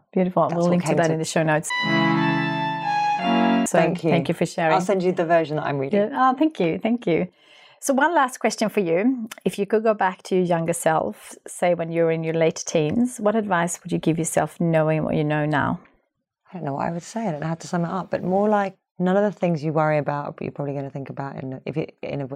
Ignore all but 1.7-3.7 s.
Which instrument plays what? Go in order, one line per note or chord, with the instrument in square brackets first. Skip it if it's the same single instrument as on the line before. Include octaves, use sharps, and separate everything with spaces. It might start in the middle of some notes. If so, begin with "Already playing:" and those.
Already playing: [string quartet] B5
C#3 E3 G#3 C#4 E4
A5
G#5
F#3 A#3 C#4 E4 F5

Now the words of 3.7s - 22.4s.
So Thank you. Thank you for sharing. I'll send you the version that I'm reading. Yeah. Oh, thank you. Thank you. So, one last question for you. If you could go back to your younger self, say when you were in your late teens, what advice would you give yourself knowing what you know now? I don't know what I would say. I don't know how to sum it up, but more like none of the things you worry about, but you're probably going to think about in if it, in a